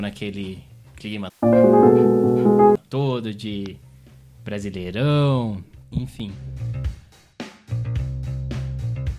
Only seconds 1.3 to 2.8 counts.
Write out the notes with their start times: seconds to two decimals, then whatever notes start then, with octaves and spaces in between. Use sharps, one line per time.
1.42 A#2 D5
1.53 C5
1.63 G#3 F#4
1.73 G#4
1.83 B2 A4
2.04 G#3
2.24 B2
2.45 G#3
2.59 G#4